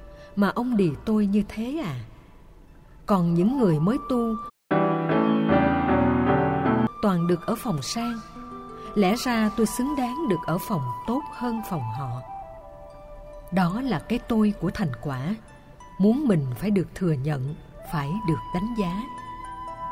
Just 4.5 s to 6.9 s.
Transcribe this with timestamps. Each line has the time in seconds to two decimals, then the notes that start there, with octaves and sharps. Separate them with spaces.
4.71 E3 G3 D4 F#4
5.09 E3 A3 C#4
5.48 E2 C#3 G3 D4 G4
5.88 E2 B2 F#3 C#4
6.26 D3 F#3 C#4 G4
6.65 B2 A3 E4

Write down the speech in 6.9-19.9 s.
toàn được ở phòng sang. Lẽ ra tôi xứng đáng được ở phòng tốt hơn phòng họ. Đó là cái tôi của thành quả. Muốn mình phải được thừa nhận, phải được đánh giá.